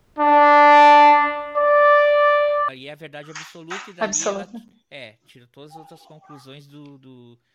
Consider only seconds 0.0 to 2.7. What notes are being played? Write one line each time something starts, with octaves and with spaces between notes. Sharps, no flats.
D4
D5